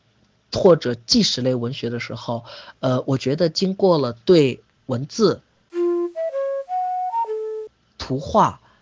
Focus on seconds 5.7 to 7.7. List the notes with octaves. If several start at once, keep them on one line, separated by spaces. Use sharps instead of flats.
F4
E5
C#5
F#5
A#5
A4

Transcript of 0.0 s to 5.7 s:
或者纪实类文学的时候，呃，我觉得经过了对文字、